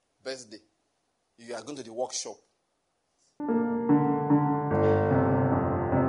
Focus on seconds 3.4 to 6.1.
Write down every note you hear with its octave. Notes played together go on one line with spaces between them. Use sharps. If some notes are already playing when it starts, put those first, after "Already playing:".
Already playing: D4
A#3
D3
D3
G1
C3
F2
C3